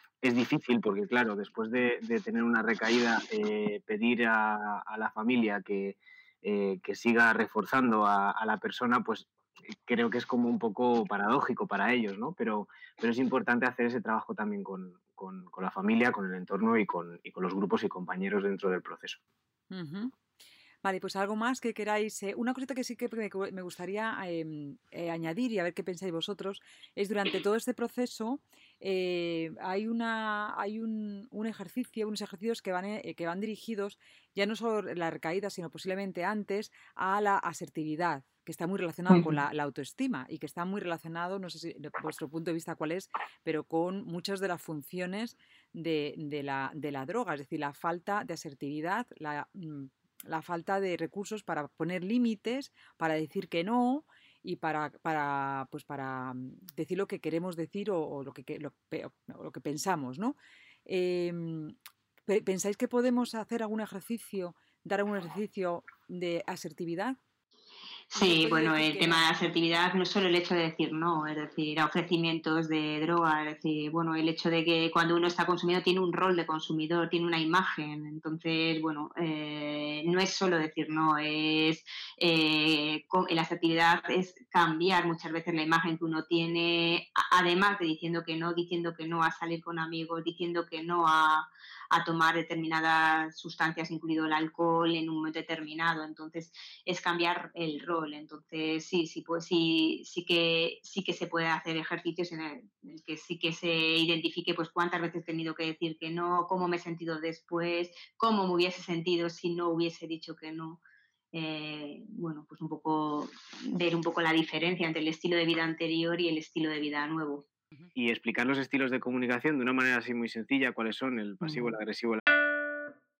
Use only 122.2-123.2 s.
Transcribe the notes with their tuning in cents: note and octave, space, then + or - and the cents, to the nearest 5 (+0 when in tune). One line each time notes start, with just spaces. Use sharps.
D4 -5 E5 +0